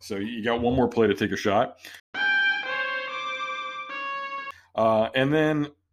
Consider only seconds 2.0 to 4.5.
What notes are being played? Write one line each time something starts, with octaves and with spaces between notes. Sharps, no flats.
G5 G#5
C5 C#5
C5 D6
C#5